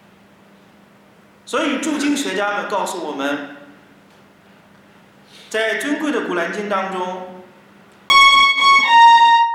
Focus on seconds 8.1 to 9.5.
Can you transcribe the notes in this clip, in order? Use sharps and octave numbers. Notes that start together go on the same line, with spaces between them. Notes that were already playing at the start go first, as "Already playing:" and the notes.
Already playing: C#6
C#6
A#5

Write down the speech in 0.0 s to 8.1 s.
所以诸经学家们告诉我们，在尊贵的古兰经当中，